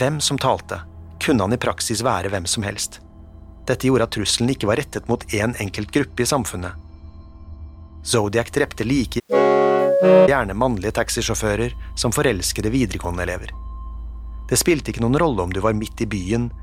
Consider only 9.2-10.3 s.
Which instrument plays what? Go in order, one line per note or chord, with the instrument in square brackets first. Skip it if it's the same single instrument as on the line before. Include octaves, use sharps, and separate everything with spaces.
[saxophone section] C#3 G#3 C#4 F#4 [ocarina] B4
[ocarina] C#5
[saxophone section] D#3 F#3